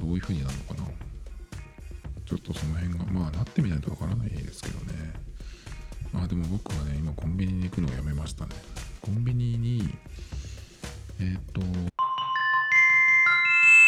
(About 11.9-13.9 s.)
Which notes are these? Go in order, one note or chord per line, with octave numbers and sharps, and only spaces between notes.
C6
C6
A6
C6
C7
C7
C7
F6
E7
E7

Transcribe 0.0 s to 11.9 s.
どういう風になるのかな。ちょっとその辺がまあなってみないとわからないですけどね。まあでも僕はね今コンビニに行くのをやめましたね。コンビニにえっ、と